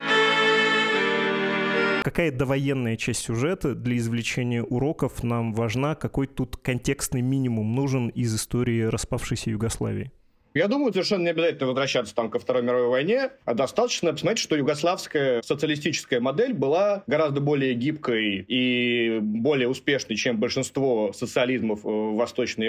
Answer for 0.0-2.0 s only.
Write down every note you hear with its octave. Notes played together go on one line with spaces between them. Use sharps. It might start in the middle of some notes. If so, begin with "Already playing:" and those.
Already playing: E3 A3 C#4
A4
D#3 G3 A#3 D4
A#4